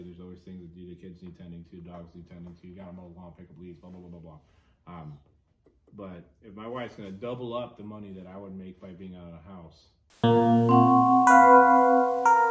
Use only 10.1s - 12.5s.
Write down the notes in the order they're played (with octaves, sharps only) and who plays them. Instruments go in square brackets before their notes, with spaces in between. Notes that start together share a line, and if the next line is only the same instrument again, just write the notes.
[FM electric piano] A#2 A#3
[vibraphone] C4 F#5 C#6
[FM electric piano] B4 F5
A#4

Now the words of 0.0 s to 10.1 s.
There's always things to do. The kids need tending to. Dogs need tending to. You got to mow the lawn, pick up leaves, blah blah blah blah blah. Um, but if my wife's gonna double up the money that I would make by being out of the house,